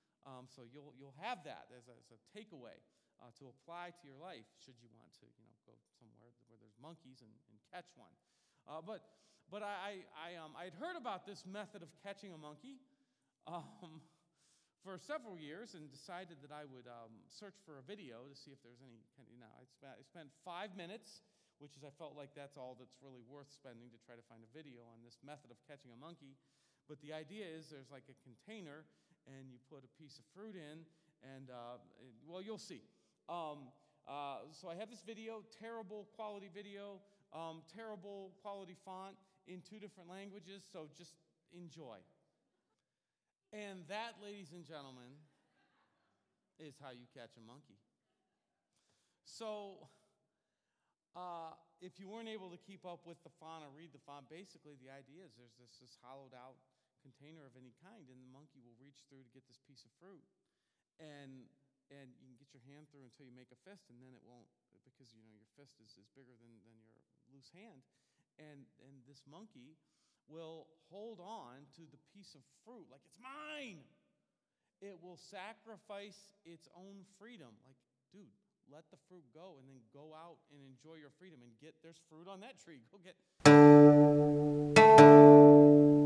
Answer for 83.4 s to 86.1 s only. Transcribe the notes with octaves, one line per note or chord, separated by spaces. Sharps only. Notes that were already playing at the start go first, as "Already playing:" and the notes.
D3
A3
D3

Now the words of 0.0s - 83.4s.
Um, so, you'll, you'll have that as a, as a takeaway. Uh, to apply to your life, should you want to, you know, go somewhere where there's monkeys and, and catch one. Uh, but but I, I, um, I had heard about this method of catching a monkey um, for several years and decided that I would um, search for a video to see if there's any kind of, you know, I spent, I spent five minutes, which is I felt like that's all that's really worth spending to try to find a video on this method of catching a monkey. But the idea is there's like a container and you put a piece of fruit in, and uh, well, you'll see. Um, uh, so I have this video, terrible quality video um, terrible quality font in two different languages, so just enjoy. And that, ladies and gentlemen, is how you catch a monkey. So, uh, if you weren't able to keep up with the font or read the font, basically the idea is there's this, this hollowed out container of any kind, and the monkey will reach through to get this piece of fruit. And and you can get your hand through until you make a fist, and then it won't because you know your fist is, is bigger than, than your loose hand. And and this monkey will hold on to the piece of fruit like it's mine. It will sacrifice its own freedom. Like, dude, let the fruit go and then go out and enjoy your freedom and get there's fruit on that tree. Go get